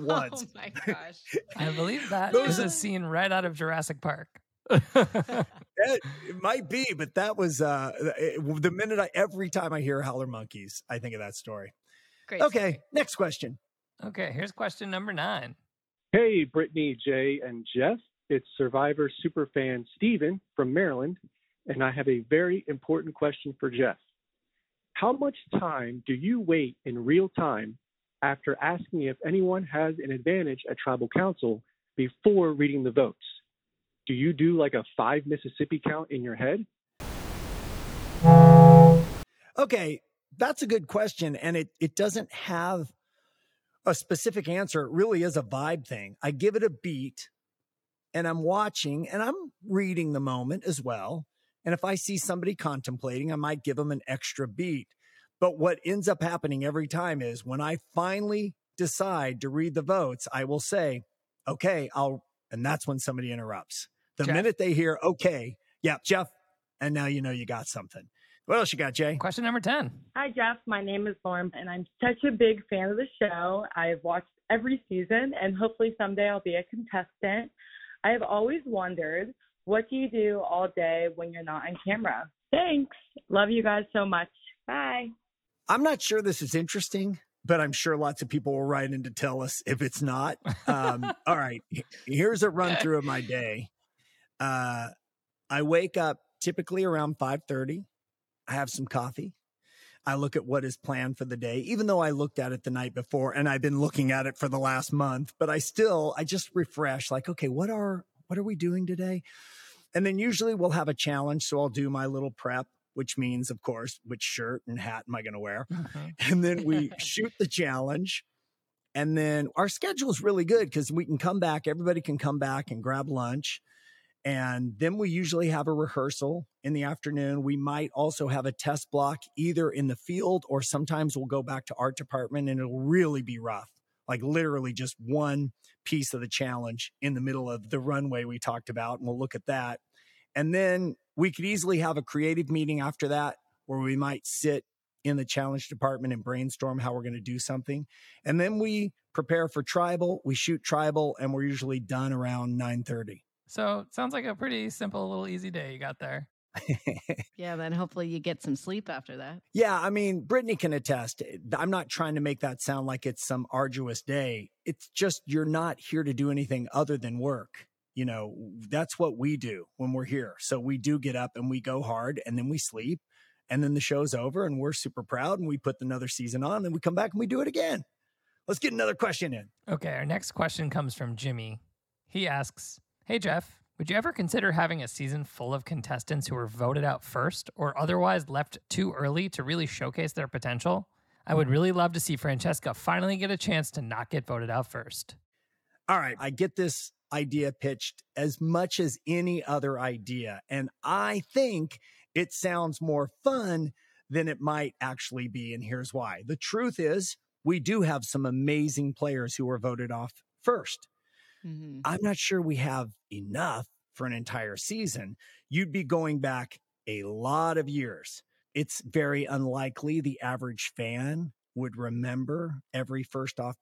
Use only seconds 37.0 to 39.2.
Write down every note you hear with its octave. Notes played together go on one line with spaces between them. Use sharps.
C#3 E3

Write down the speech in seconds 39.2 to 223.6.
Okay, that's a good question. And it, it doesn't have a specific answer. It really is a vibe thing. I give it a beat and I'm watching and I'm reading the moment as well. And if I see somebody contemplating, I might give them an extra beat. But what ends up happening every time is when I finally decide to read the votes, I will say, okay, I'll, and that's when somebody interrupts. The Jeff. minute they hear, okay, yeah, Jeff, and now you know you got something. What else you got, Jay? Question number 10. Hi, Jeff. My name is Lauren, and I'm such a big fan of the show. I've watched every season, and hopefully someday I'll be a contestant. I have always wondered, what do you do all day when you're not on camera? Thanks. Love you guys so much. Bye. I'm not sure this is interesting, but I'm sure lots of people will write in to tell us if it's not. Um, all right. Here's a run through of my day. Uh, I wake up typically around 5:30. I have some coffee. I look at what is planned for the day, even though I looked at it the night before and I've been looking at it for the last month, but I still, I just refresh like, okay, what are, what are we doing today? And then usually we'll have a challenge. So I'll do my little prep, which means, of course, which shirt and hat am I going to wear? Uh-huh. and then we shoot the challenge. And then our schedule is really good because we can come back, everybody can come back and grab lunch. And then we usually have a rehearsal in the afternoon. We might also have a test block either in the field or sometimes we'll go back to art department and it'll really be rough. Like literally just one piece of the challenge in the middle of the runway we talked about. And we'll look at that. And then we could easily have a creative meeting after that where we might sit in the challenge department and brainstorm how we're going to do something. And then we prepare for tribal, we shoot tribal and we're usually done around 930. So sounds like a pretty simple, little easy day you got there. Yeah, then hopefully you get some sleep after that. Yeah, I mean, Brittany can attest. Eh, I'm not trying to make that sound like it's some arduous day. It's just you're not here to do anything other than work. You know, that's what we do when we're here. So we do get up and we go hard and then we sleep and then the show's over and we're super proud and we put another season on and then we come back and we do it again. Let's get another question in. Okay, our next question comes from Jimmy. He asks Hey, Jeff, would you ever consider having a season full of contestants who were voted out first or otherwise left too early to really showcase their potential? I would really love to see Francesca finally get a chance to not get voted out first. All right. I get this idea pitched as much as any other idea. And I think it sounds more fun than it might actually be. And here's why. The truth is we do have some amazing players who were voted off 1st I'm not sure we have enough for an entire season. You'd be going back a lot of years. It's very unlikely the average fan would remember every first off